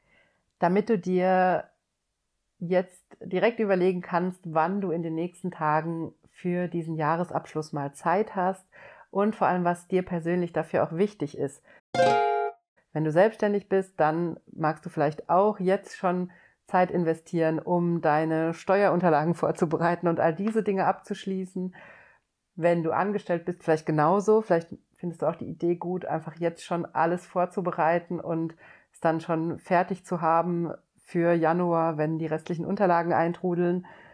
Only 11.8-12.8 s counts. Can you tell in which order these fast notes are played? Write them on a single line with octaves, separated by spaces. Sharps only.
F5 C5 G5 G#4 A#4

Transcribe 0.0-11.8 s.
damit du dir jetzt direkt überlegen kannst, wann du in den nächsten Tagen für diesen Jahresabschluss mal Zeit hast und vor allem, was dir persönlich dafür auch wichtig ist.